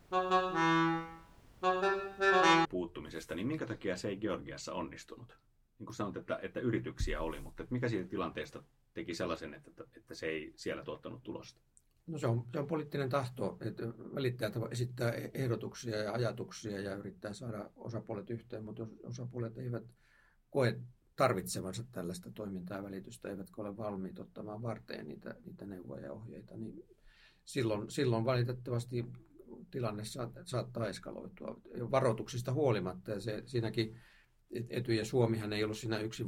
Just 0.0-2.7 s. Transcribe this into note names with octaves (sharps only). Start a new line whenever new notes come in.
F#3
F#3
E3
F#3
G3
G3
F#3
E3